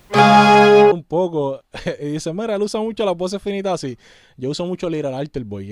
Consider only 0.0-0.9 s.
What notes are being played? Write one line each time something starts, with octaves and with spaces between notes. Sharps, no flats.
C#3 G#3 G#4 F5 G#5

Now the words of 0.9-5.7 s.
un poco. y dice, mira, él usa mucho las voces finitas así. Yo uso mucho Little Alter Boy